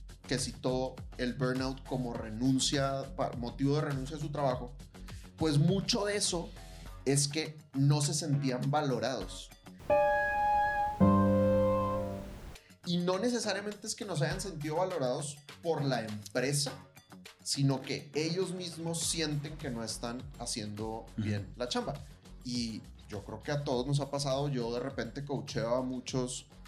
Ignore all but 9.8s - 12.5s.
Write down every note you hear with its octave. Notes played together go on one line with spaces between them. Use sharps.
D5 G#5
G2 C5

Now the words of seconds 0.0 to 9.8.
que citó el burnout como renuncia, motivo de renuncia a su trabajo, pues mucho de eso es que no se sentían valorados.